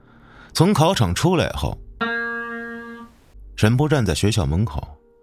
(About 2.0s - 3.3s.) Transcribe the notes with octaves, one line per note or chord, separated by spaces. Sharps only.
A#3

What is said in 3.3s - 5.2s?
沈波站在学校门口，